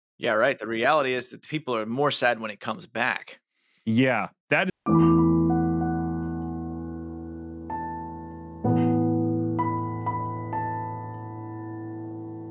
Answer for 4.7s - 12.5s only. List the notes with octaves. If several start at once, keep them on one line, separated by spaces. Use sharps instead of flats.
E2 E3 A3 E4 D6
B5
D6
B5
F#5
F#5
A5
A2 E3 B3
B5
B5
A5